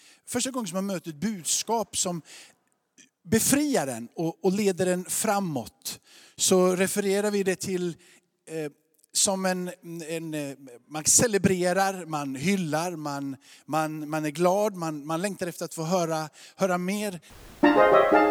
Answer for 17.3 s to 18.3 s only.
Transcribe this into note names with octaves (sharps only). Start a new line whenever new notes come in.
D4 F4 A5 A#5
G#4 C5 D#5 F5
G4 C#5 D#5 E5
D#4 G#4 F5 A5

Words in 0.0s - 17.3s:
första gången som man möter ett budskap som befriar den och leder den framåt, så refererar vi det till som en, en, eh, man celebrerar, man hyllar, man, man, man är glad, man, man längtar efter att få höra, höra mer.